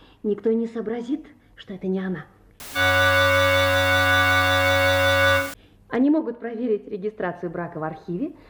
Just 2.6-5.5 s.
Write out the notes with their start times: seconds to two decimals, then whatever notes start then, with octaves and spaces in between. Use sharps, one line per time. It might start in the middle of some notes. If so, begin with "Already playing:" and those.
2.75 F#2 C#5 F#5 D6 F#6